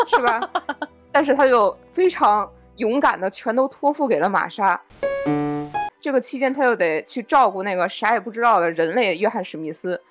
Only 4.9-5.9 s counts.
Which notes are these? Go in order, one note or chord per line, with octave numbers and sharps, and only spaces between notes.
C#5
D3
G#5